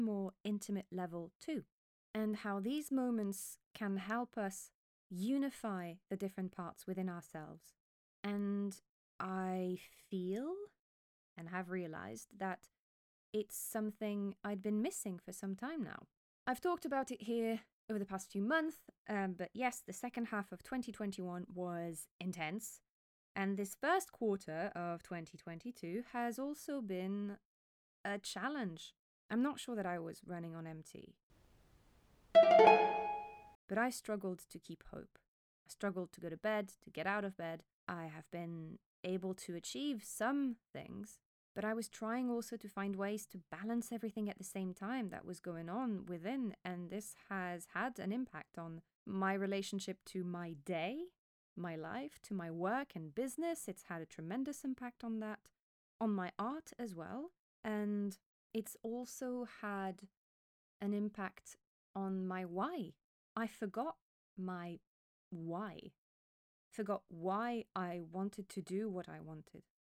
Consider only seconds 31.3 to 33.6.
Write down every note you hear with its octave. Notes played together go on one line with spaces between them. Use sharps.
E5
G4
F5
A4
G#5